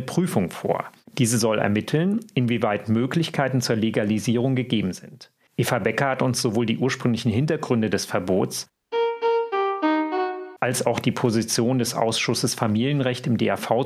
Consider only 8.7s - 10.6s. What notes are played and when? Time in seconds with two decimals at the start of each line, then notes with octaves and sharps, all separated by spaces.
8.92 A#4
9.22 A#4
9.52 G4
9.82 D#4
10.12 F#4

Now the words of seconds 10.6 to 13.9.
als auch die Position des Ausschusses Familienrecht im DAV